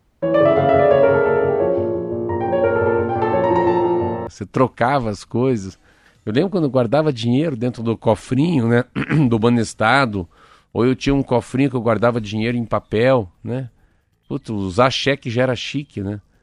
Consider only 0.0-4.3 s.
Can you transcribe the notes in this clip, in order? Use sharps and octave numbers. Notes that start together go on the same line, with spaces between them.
E3 C#5
D5
C#3
E5
C#3 F5
C#3 E5
D5
C#3 C#5
A#4
C#3
A4
C#3 A4
A4
C#3
G4
F3 C#5
A#2
F3
A#2
A#2 A#5
G5
F3
C#5
A#2 A#4
A4
A#2
A4
A#2
G5
A#2
A4
F3 C#5
A#5
F3
A#5
F3 A5
F3
A#2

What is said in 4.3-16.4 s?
Você trocava as coisas. Eu lembro quando eu guardava dinheiro dentro do cofrinho, né? do Banestado. Ou eu tinha um cofrinho que eu guardava dinheiro em papel, né? Putz, usar cheque já era chique, né?